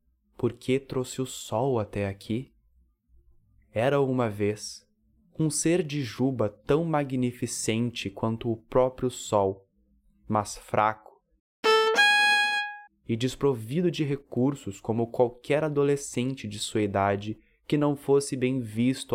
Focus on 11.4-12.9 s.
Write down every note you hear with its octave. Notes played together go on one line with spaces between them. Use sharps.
A4
G#5